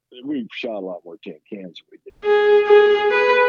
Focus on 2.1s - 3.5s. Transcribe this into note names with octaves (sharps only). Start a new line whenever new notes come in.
G#4
G#4
B4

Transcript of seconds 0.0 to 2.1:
we shot a lot more tin cans than we